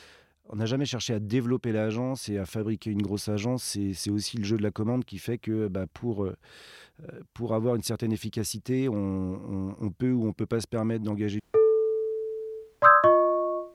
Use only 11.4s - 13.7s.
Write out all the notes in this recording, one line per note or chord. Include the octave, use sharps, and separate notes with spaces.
A4
D5 C6 D#6 E6 G6 G#6
F4 D#5 C#6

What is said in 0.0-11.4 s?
on n'a jamais cherché à développer l'agence et à fabriquer une grosse agence. C'est aussi le jeu de la commande qui fait que bah, pour, euh, pour avoir une certaine efficacité, on, peut ou on ne peut pas se permettre d'engager